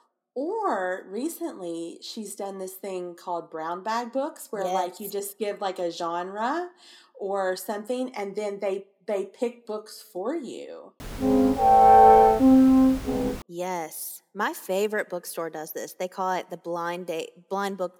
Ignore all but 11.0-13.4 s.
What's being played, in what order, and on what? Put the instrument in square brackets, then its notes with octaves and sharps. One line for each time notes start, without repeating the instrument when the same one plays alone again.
[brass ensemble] C#3 G#3 C4
A3 A4 B4 C#5 G5
C4
C2 G#3 B3 C4